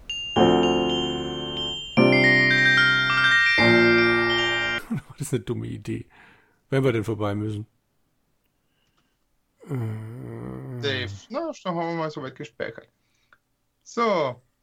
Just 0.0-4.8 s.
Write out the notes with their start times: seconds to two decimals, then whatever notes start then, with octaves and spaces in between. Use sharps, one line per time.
0.10 F7
0.36 D2 D3 F3 C4 G7
0.63 F7
0.90 G7
1.57 G7
1.97 C3 G3 D4 F4 C5 D7
2.12 C7
2.24 A#6
2.51 G6
2.58 A#6
2.65 G6
2.77 F6
3.10 D6
3.17 F6
3.24 G6
3.31 A#6
3.46 D7
3.58 A#1 A#2 F3 C7
3.98 D7
4.30 G7
4.38 F7